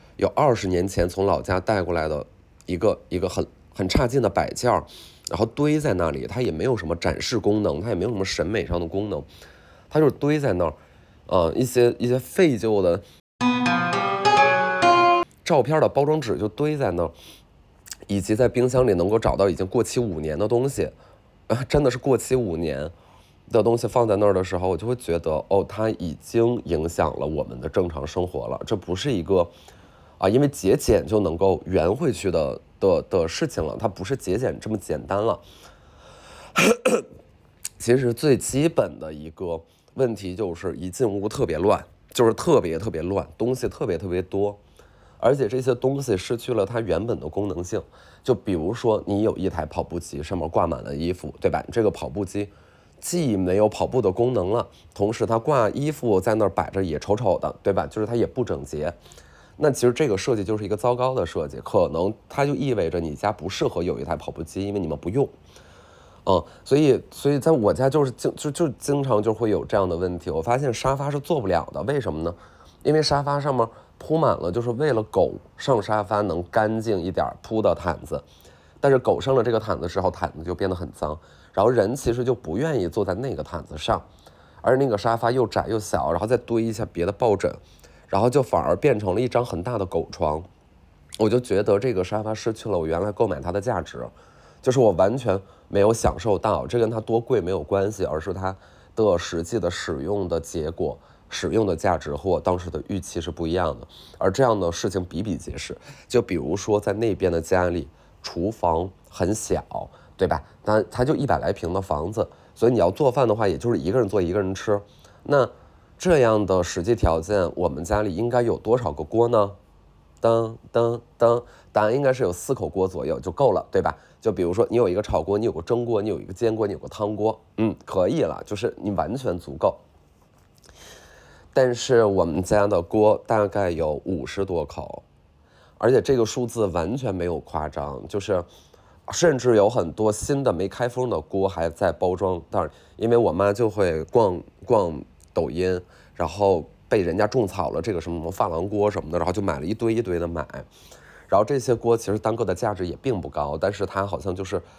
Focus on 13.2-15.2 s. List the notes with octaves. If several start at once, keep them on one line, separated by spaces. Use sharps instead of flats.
B3
F3
G3
G#4
F#3
F4